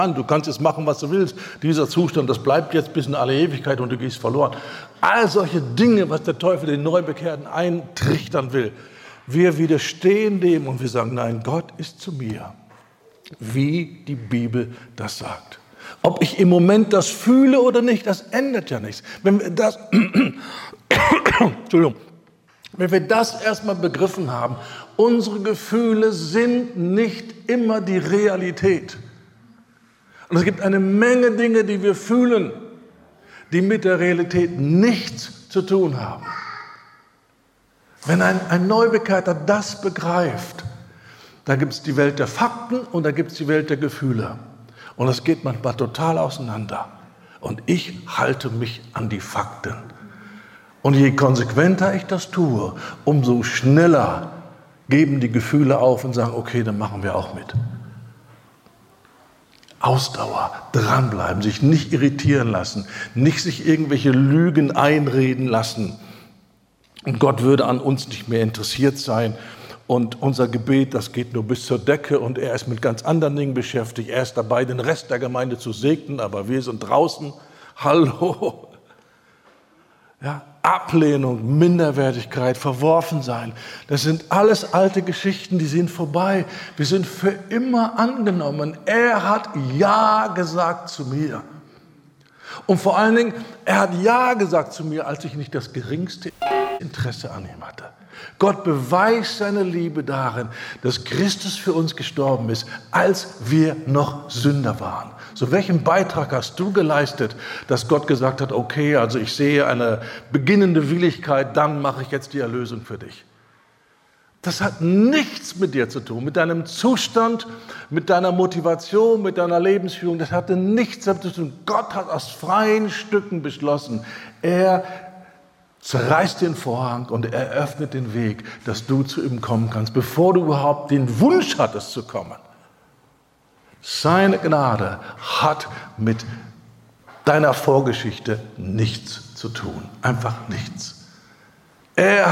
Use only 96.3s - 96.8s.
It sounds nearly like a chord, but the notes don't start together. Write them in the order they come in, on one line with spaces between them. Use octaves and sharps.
F5 G#5 G4